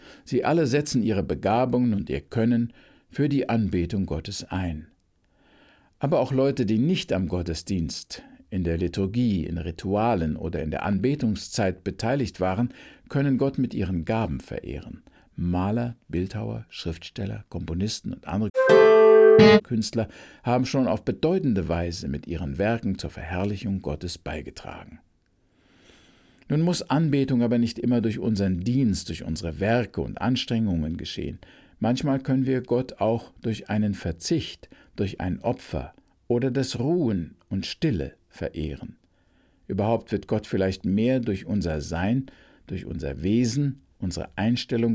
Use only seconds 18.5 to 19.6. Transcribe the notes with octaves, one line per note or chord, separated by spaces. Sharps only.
C5
A3 G4
G#3 D#5